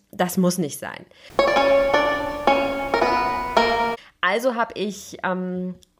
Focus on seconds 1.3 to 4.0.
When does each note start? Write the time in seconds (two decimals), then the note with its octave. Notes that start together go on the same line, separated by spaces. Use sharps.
1.39 C#5
1.47 D5
1.56 C#4 C#5
1.94 D4 D5
2.47 C#4 C#5
2.94 A#4
3.01 B3 B4
3.57 A#3 A#4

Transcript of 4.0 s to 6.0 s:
Also habe ich ähm,